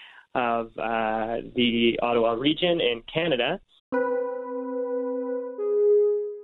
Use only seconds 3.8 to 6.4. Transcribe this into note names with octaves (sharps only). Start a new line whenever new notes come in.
C4 B4
G#4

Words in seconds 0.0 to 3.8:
of uh, the Ottawa region in Canada.